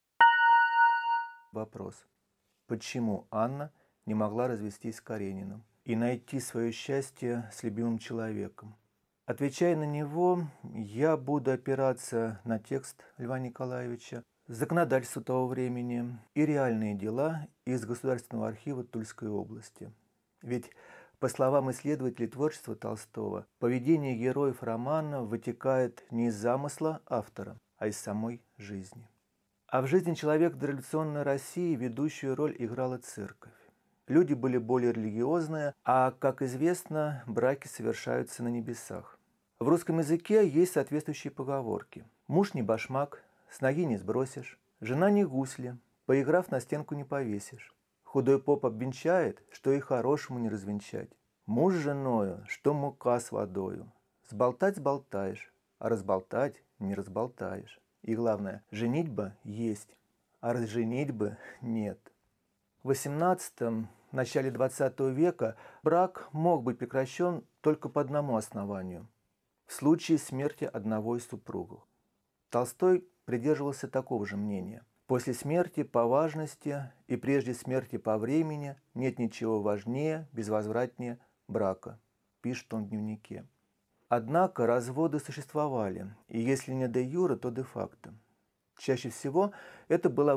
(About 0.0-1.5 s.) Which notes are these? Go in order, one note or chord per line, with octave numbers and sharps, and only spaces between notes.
A#5 F#6